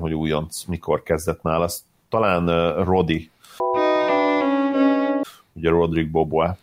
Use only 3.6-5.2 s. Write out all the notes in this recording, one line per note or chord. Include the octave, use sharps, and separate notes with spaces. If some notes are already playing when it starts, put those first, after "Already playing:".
Already playing: F#4 B4 E5 G5 B5
D#4 F#4
D4 B4 E5 G5 B5
C#4 D4
C#4 G4 B4 D#5
D4